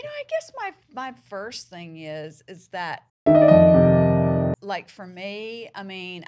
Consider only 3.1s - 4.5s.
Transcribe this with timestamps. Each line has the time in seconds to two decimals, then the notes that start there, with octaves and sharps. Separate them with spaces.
3.26 D#3 E5
3.35 D#5
3.41 D5
3.48 F2 D#5
3.74 C3